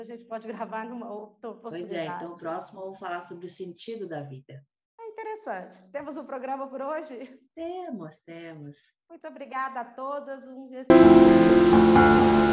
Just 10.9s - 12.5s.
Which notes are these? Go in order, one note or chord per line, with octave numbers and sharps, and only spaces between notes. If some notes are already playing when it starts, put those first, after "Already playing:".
Already playing: F3 C4 E4
D2
F3
F3
D2
D2
D2